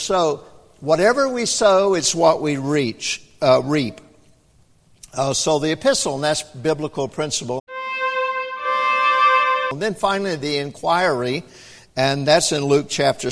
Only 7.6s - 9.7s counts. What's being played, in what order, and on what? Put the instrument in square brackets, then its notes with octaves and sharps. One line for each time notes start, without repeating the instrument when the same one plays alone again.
[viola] C5
C5 D5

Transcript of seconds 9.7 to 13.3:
And then finally, the inquiry, and that's in Luke chapter